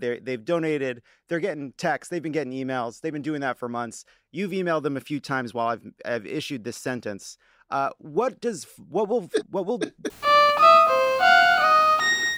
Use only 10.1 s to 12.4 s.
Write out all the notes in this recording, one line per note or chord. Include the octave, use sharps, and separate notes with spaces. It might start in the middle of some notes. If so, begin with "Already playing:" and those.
D5
E5 D#6
C5
F5 F#5
D#5
A#6